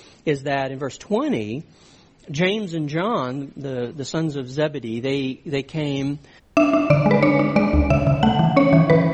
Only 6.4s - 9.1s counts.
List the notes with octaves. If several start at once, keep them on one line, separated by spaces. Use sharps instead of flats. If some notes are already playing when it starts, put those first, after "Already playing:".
D4 E5
D4
D3 D5
G#3
B4
D4 C#5
D4
G#3 D5
D2
C#3 E5
C#3
A3 F#5
E3
C#4 C#5
E3
E3 B4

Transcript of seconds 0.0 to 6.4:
is that in verse 20 James and John the the sons of Zebedee they they came